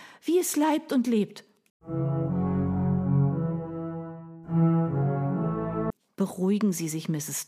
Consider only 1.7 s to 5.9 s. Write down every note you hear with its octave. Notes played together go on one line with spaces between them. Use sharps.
F#1 F#2 C#3 E3
C#3 F#3
C#3 F#3
C#3
E3
E3
E3
C#3 F#3
A1 A2 E3 A3